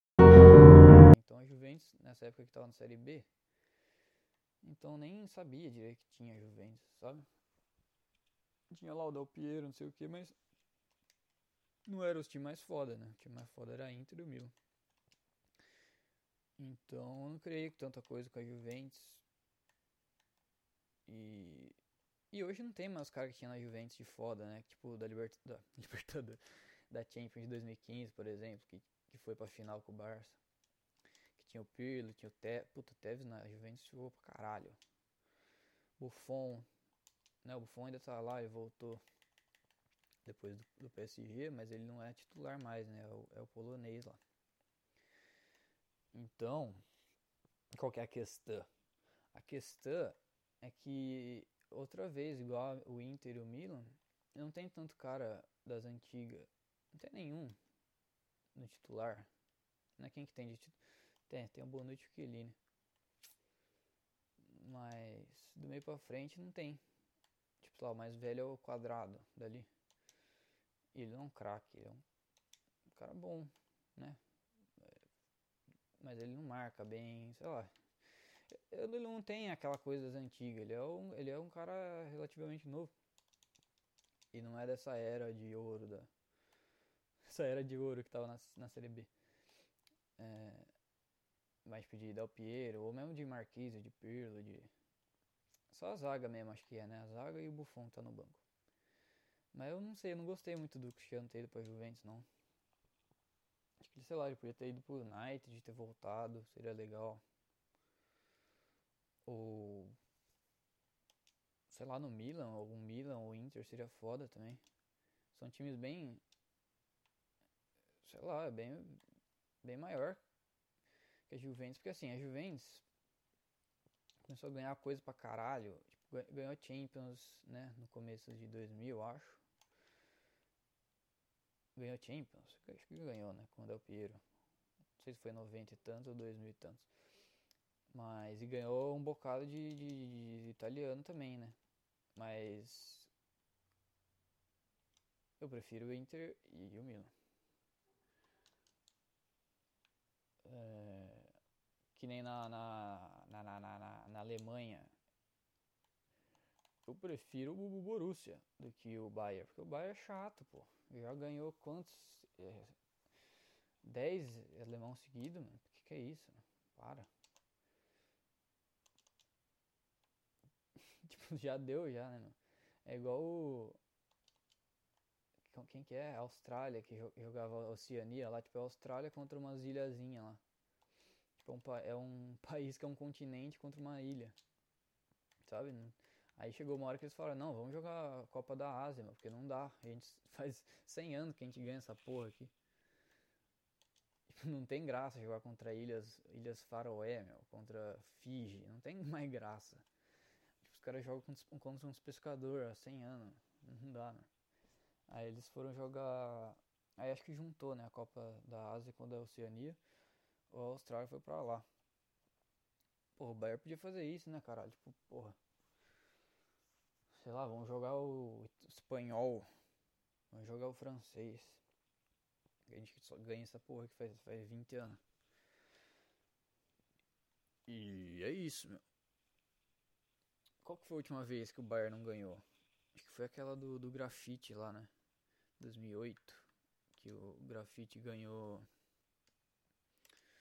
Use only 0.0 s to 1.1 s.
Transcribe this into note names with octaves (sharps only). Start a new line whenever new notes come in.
F1 F#4 A#4
F1
D3
F1
D#2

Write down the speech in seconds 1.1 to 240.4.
Então a Juventus, nessa época que tava na Série B, então nem sabia direito que tinha Juventus, sabe? Tinha lá o Del Piero, não sei o que, mas não era os times mais foda, né? O time mais foda era a Inter e o Milan. Então eu não criei tanta coisa com a Juventus. E, e hoje não tem mais os caras que tinha na Juventus de foda, né? Tipo da, Libert... da Libertadores, da Champions de 2015, por exemplo, que, que foi pra final com o Barça. Que tinha o Pirlo, tinha o Te... Puta, Tevez na Juventus jogou pra caralho. Buffon, né? O Buffon ainda tá lá e voltou depois do, do, PSG, mas ele não é titular mais, né? É o, é o polonês lá. Então, qual é a questão? A questão é que outra vez, igual o Inter e o Milan, não tem tanto cara das antigas. Não tem nenhum no titular. Não é quem que tem de titular. Tem, tem o Bonucci e o Chiellini. Mas do meio pra frente não tem. Tipo, lá, o mais velho é o quadrado dali. Ele não é um craque, ele é um cara bom, né? Mas ele não marca bem, sei lá. Ele não tem aquela coisa antiga, ele é um, ele é um cara relativamente novo. E não é dessa era de ouro da. Essa era de ouro que tava na, na Série B. É, mais de Del Piero, ou mesmo de Marquise, de Pirlo, de. Só a zaga mesmo, acho que é, né? A zaga e o Buffon tá no banco. Mas eu não sei, eu não gostei muito do Cristiano ter ido pra Juventus, não. Acho que, sei lá, ele podia ter ido pro United, ter voltado, seria legal. Ou. Sei lá, no Milan, algum Milan ou Inter seria foda também. São times bem. Sei lá, bem. Bem maior que a Juventus. Porque assim, a Juventus começou a ganhar coisa pra caralho. Tipo, ganhou Champions, né? No começo de 2000, acho ganhou Champions, acho que ganhou, né, com o Del Piero. Não sei se foi 90 e tantos ou 2000 e tantos. Mas e ganhou um bocado de, de, de italiano também, né? Mas eu prefiro o Inter e o Milan. É, que nem na na, na, na, na, na Alemanha. Eu prefiro o Borussia do que o Bayern, porque o Bayern é chato, pô. Já ganhou quantos? É, 10 alemão seguido, mano. O que, que é isso? Para. tipo, já deu já, né, mano? É igual o. Quem que é? A Austrália, que jogava a Oceania lá. Tipo, é a Austrália contra umas ilhazinhas lá. Tipo, é um, é um país que é um continente contra uma ilha. Sabe? Aí chegou uma hora que eles falaram, não, vamos jogar a Copa da Ásia, meu, porque não dá. A gente faz 100 anos que a gente ganha essa porra aqui. Tipo, não tem graça jogar contra ilhas, ilhas Faroé, meu, contra Fiji. Não tem mais graça. Caras jogam contra uns pescadores há 100 anos. Não dá, né? Aí eles foram jogar... Aí acho que juntou, né, a Copa da Ásia com a da Oceania. O Austrália foi pra lá. Porra, o Bayern podia fazer isso, né, caralho? Tipo, porra sei lá, vamos jogar o espanhol, vamos jogar o francês. A gente só ganha essa porra que faz, faz 20 anos. E é isso, meu. Qual que foi a última vez que o Bayern não ganhou? Acho que foi aquela do, do grafite lá, né? 2008. Que o grafite ganhou.